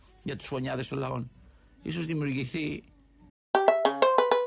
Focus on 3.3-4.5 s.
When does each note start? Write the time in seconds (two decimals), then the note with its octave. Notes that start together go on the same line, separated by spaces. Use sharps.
3.55 G4
3.68 E5
3.85 C#3
4.02 C5
4.18 B4
4.31 B4